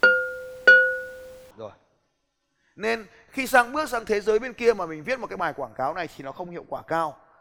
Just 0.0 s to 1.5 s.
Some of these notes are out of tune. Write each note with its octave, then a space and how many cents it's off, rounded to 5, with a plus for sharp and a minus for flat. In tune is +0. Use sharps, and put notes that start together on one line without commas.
C5 -40
C5 -30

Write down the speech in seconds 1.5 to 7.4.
rồi. Nên khi sang bước sang thế giới bên kia mà mình viết một cái bài quảng cáo này thì nó không hiệu quả cao.